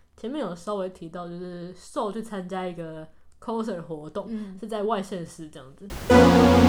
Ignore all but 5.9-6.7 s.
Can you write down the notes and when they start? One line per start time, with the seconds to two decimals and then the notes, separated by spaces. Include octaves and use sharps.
6.10 F2 F3 A#3 B3 C#4 B4